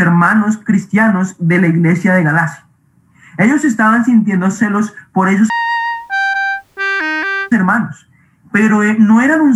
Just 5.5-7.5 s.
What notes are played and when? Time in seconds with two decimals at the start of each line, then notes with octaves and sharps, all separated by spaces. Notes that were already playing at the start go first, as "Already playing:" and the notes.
Already playing: A#5
6.11 G5
6.35 G5
6.79 G4
7.01 D#4
7.23 G4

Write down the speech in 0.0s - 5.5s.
hermanos cristianos de la iglesia de Galacia. Ellos estaban sintiendo celos por esos